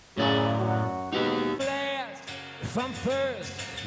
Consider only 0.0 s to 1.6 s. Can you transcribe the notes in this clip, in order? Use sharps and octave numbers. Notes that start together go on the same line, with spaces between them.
F#2 A2 C#3 D5
F#2 F#4
G#2 B2 D#4 G4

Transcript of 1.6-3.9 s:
last, I'm first,